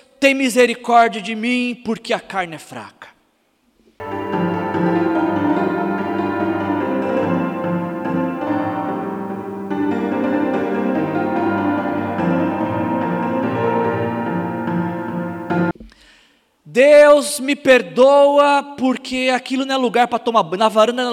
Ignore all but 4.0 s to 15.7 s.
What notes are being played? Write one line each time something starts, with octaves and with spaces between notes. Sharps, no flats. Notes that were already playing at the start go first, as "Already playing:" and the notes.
Already playing: G2 A4
G4
F3 G4
A4
F3 G4
G4
F4
G2 D#4
D4
D#4
G3 F4
A4
G2 G4
F4
G2 D#4
D4
G3 C4
C4
A#3
C4
F3
F3
F3 C4
D4
A2 D#4
G3
G3
G3 D4
A#3
G3 C4
D4
C4
G3 A#3
C4
D#3 D#4
F4
G2 F4
D4
G2 D4
A#3
F3 C4
D#4
A#2 D#4
C4
F3 A#3
C4
A#2 G4
A#4
A4
A#2 G4
F3
F3
F3
F3 F4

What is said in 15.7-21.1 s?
Deus me perdoa porque aquilo não é lugar para tomar banho, na varanda não é